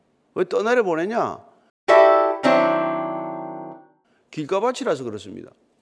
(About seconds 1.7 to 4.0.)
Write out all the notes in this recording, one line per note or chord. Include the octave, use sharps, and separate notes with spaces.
E4 F#4 G4 A4 D5 E5
D#3 F#3 C4 D4 E4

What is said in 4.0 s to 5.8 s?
길가밭이라서 그렇습니다.